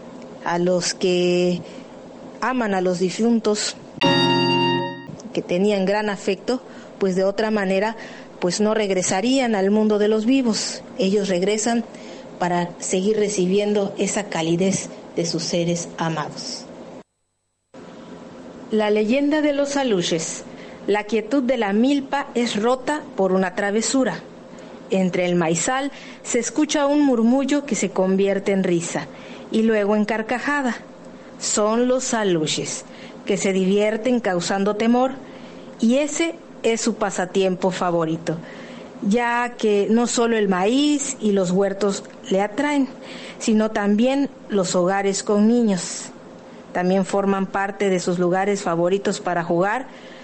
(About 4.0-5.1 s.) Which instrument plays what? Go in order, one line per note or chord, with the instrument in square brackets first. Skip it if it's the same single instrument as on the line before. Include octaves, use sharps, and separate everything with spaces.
[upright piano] C3 F3 C#4 [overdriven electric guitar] A#5